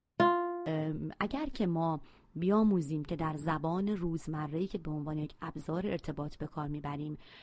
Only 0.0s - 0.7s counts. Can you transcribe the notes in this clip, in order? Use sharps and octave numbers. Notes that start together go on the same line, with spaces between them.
F4